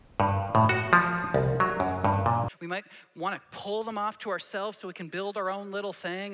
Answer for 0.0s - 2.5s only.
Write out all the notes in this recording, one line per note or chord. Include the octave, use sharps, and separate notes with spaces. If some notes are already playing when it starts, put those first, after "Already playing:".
G2
A2
F#4
F3
C2
F#3
F#2
G2
A#2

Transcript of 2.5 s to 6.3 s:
We might want to pull them off to ourselves so we can build our own little thing,